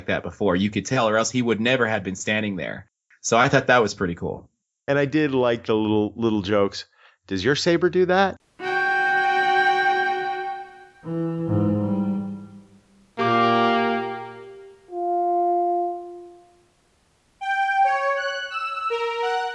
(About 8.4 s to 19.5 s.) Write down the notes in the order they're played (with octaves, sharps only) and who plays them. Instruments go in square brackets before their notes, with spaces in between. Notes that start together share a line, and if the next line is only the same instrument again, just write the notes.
[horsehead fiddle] F#4 G5
[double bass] E3
G#2 E3
G3
[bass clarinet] A#2 [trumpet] A#3 [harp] G4 D6
[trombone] F4
[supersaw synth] G5
C#5
F#6
E6
A#4
F#5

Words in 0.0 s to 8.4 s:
that before. You could tell, or else he would never have been standing there. So I thought that was pretty cool. And I did like the little little jokes. Does your saber do that?